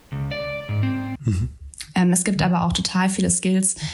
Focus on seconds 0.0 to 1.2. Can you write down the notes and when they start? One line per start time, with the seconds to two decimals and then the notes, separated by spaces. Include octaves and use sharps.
0.12 C#2
0.31 D5
0.69 G#2
0.83 C4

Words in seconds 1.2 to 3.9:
Mhm. Ähm, es gibt aber auch total viele Skills,